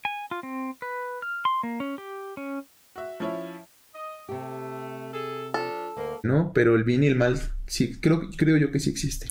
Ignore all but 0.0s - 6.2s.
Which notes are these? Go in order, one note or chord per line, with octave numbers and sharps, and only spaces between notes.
G#5
F4
C4
B4
F6
C6
A#3
C#4
G4
C#4
F#4 E5
F3 C#4 E4 C#5 E5
D#5
C3 A3 G4
G#4 A4
F3 D4 F4 A4
D2 A#3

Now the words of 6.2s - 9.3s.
¿no? Pero el bien y el mal, sí, creo, creo yo que sí existe.